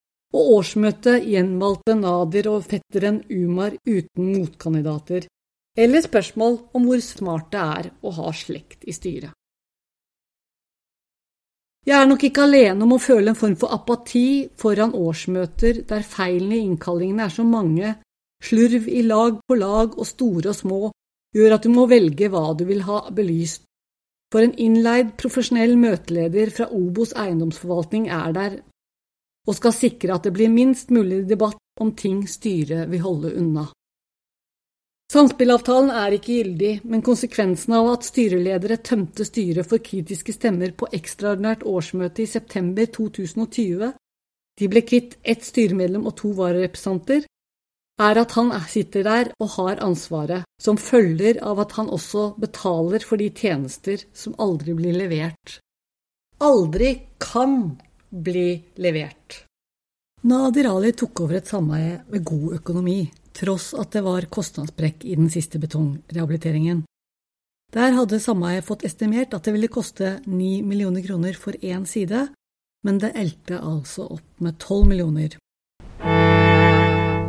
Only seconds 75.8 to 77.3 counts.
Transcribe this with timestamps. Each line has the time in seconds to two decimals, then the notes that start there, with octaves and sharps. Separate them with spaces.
76.03 G2 E3 A4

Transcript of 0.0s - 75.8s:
og årsmøtet gjenvalgte Nadir og fetteren Umar uten motkandidater, eller spørsmål om hvor smart det er å ha slekt i styret. Jeg er nok ikke alene om å føle en form for apati foran årsmøter der feilene i innkallingene er så mange, slurv i lag på lag og store og små gjør at du må velge hva du vil ha belyst. For en innleid profesjonell møteleder fra Obos eiendomsforvaltning er der og skal sikre at det blir minst mulig debatt om ting styret vil holde unna. Samspillavtalen er ikke gyldig, men konsekvensen av at styreledere tømte styret for kritiske stemmer på ekstraordinært årsmøte i september 2020, de ble kvitt ett styremedlem og to vararepresentanter, er at han sitter der og har ansvaret, som følger av at han også betaler for de tjenester som aldri blir levert. Aldri kan bli levert. Nadir Ali tok over et sameie med god økonomi, tross at det var kostnadssprekk i den siste betongrehabiliteringen. Der hadde sameiet fått estimert at det ville koste 9 millioner kroner for én side, men det elte altså opp med 12 millioner.